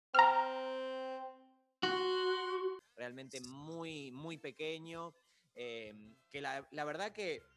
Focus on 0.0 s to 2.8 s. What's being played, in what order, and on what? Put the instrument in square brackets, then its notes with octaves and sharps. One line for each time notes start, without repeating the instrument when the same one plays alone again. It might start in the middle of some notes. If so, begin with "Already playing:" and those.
[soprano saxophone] C4 [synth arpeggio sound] A#5 F6
[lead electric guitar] F#4 [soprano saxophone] C6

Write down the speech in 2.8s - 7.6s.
realmente muy, muy pequeño, eh, que la, verdad que